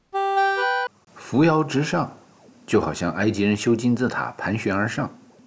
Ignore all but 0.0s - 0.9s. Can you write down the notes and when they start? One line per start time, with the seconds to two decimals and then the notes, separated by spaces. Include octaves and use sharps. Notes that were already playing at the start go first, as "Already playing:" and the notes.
0.14 G4
0.36 G5
0.57 B4